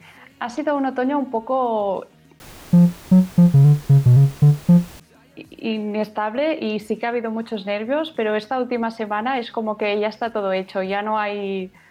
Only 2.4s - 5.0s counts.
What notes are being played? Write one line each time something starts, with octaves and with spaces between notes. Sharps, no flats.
F3
F#3
F3
C#3
D3
C#3
B2
C#3
D3
F3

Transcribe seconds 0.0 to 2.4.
Ha sido un otoño un poco